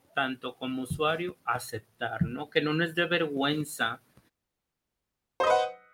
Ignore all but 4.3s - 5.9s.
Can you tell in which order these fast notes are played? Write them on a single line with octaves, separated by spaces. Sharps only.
C5 D#5 B4 F#5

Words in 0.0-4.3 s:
tanto como usuario, aceptar, ¿no? Que no nos dé vergüenza